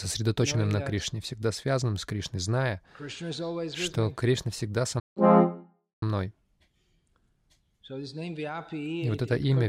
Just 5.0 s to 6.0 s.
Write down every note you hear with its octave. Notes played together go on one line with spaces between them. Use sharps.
F3 G#3 C4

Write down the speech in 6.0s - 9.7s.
мной. И вот это имя